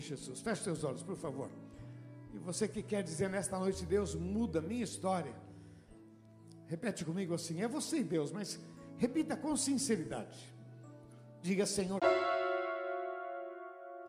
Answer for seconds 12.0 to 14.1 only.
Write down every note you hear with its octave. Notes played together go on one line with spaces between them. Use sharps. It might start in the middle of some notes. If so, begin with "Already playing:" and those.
F4 F#4 C#5 E5 F5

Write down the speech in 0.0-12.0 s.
Jesus. Feche seus olhos, por favor. E você que quer dizer nesta noite, Deus muda minha história. Repete comigo assim: é você, Deus, mas repita com sinceridade. Diga, Senhor